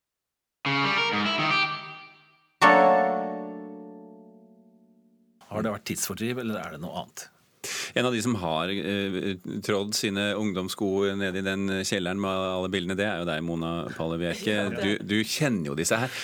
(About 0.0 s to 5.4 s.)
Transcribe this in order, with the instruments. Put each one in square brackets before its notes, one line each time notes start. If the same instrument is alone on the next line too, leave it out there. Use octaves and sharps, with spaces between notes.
[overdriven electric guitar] C#3
G3
A#4
G#2
E4
D#3
G4
[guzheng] F#3 A3 A#3 D4 A4 C#5